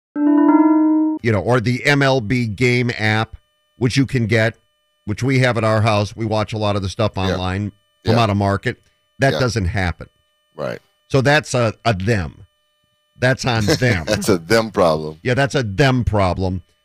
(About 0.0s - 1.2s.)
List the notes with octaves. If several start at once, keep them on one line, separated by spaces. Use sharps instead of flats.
D4
E4
E4
D#4
D#4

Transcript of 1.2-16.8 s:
You know, or the MLB game app, which you can get, which we have at our house. We watch a lot of the stuff online from Yeah. out of market. That Yeah. doesn't happen. Right. So that's a, a them. That's on them. That's a them problem. yeah, that's a them problem